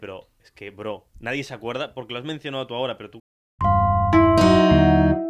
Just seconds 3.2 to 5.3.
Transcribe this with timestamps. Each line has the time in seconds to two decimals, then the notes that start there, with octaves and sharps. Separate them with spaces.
3.61 E1 G2 F5 C6
4.13 E4 C6
4.38 F#3 D#4
4.71 D#2 D3 A#3 F#5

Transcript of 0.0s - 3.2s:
pero es que, bro, nadie se acuerda porque lo has mencionado tú ahora, pero tú